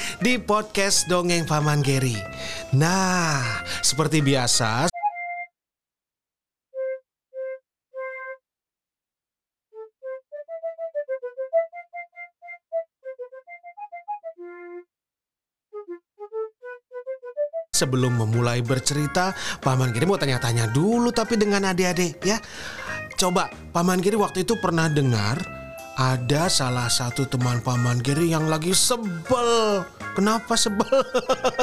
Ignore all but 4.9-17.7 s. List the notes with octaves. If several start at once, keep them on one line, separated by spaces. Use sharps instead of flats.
F5
G#5
F5
C5
C5
C5
A4
C5
D5
E5
E5
E5
D5
C5
B4
C5
E5
F5
F5
F5
F5
E5
C5
B4
C5
F5
F5
G#5
F5
G#5
E5
F4
G#4
F4
G#4
A4
B4
B4
C5
B4
D5
E5